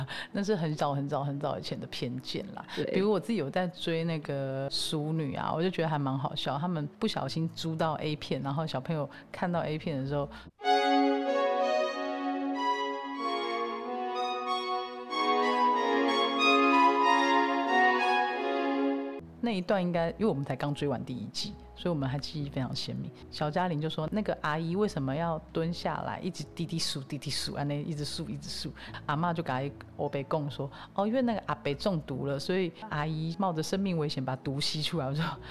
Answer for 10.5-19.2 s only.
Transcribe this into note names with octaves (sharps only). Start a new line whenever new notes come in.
C#4 G#4 F#5
B3 F#4 C#5
D#5
C#4 F#4
C#4 G#4 B5
A#3 F4 G#4 C#6
B3 F#4
D#6
B3 F#4 C#6
B3 D#4 G#4 C#6
B5
A#3 C#4 F4 G#4 A#5
C#6
C#4 F4 G#4 D#6
B5
C#4 F4 G#4 A#5
B3 F#4 A#5
G#5
C#4 F4 G#4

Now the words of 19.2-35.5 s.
那一段应该，因为我们才刚追完第一季。所以我们还记忆非常鲜明。小嘉玲就说：“那个阿姨为什么要蹲下来，一直滴滴数滴滴数，啊，那一直数一直数。”阿妈就给我被供说：“哦，因为那个阿北中毒了，所以阿姨冒着生命危险把毒吸出来。”我说